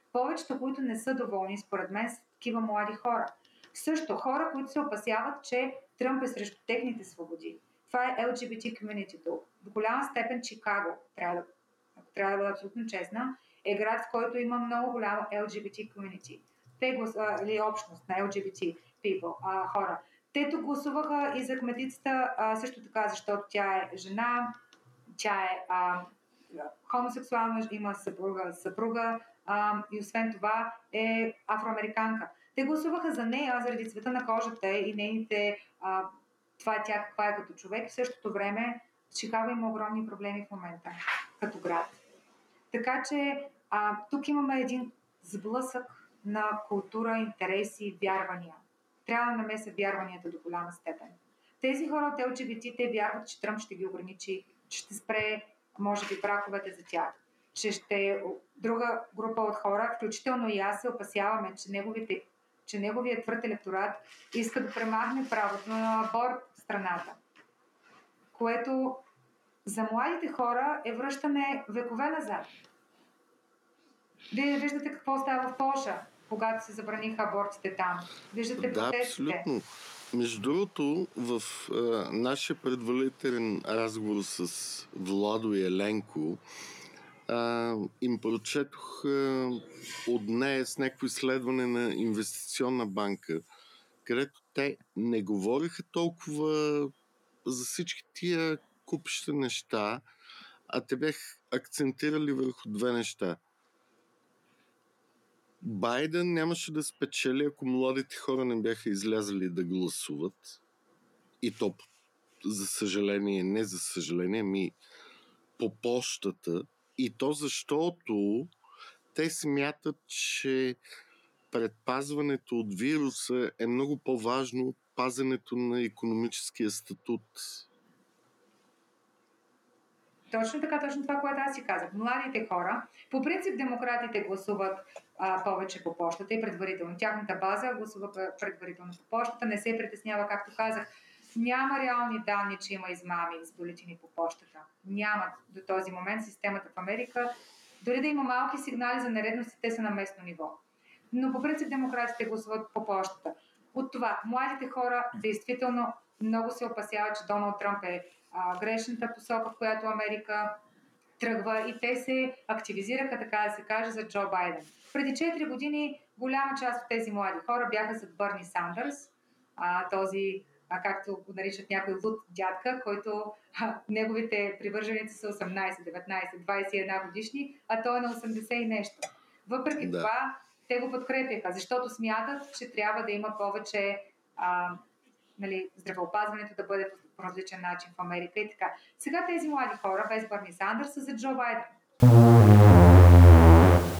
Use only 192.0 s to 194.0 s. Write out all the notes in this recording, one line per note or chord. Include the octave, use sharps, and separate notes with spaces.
B2
A#2
G#2
F2
F#2
F2
E2
F#2
F2